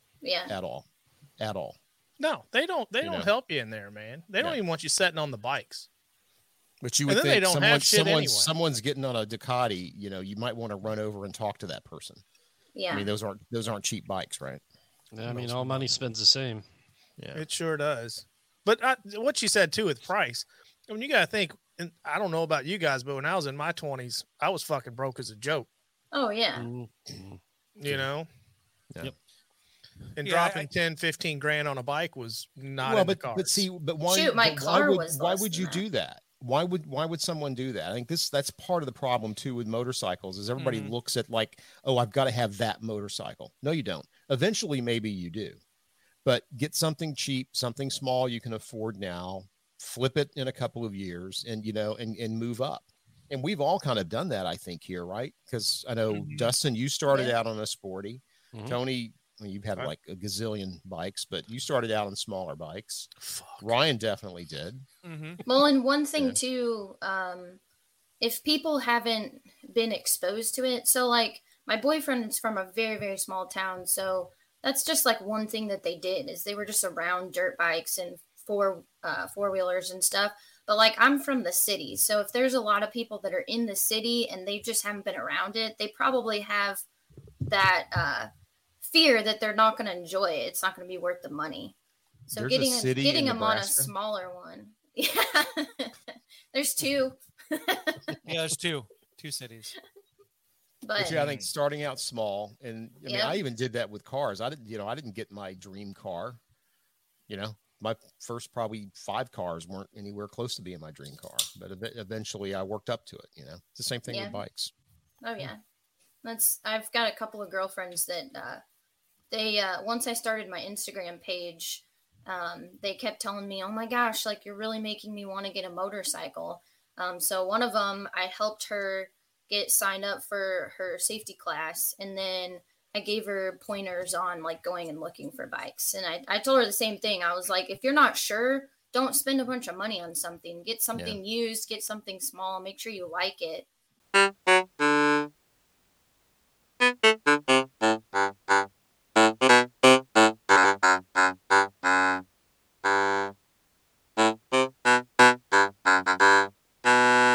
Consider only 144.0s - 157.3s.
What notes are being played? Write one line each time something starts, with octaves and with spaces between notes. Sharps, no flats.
G3
F#3
D3
B3
A3
D3
C3
A2
G2
G2
A2
C3
B2
C3
A2
G2
F#2
G2
F#2
F#2
G2
F#2
G2
A2
C3
B2
B2
G2
F#2
F#2
G2
B2